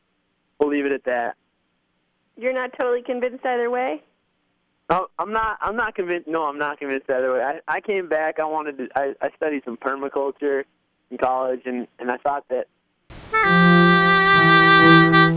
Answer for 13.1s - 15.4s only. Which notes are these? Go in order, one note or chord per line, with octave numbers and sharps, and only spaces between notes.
A4
F3 G4
E3
E3
G4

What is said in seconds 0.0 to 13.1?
We'll leave it at that. You're not totally convinced either way. I'm not. I'm not convinced. No, I'm not convinced either way. I, I came back. I wanted to. I, I studied some permaculture in college, and and I thought that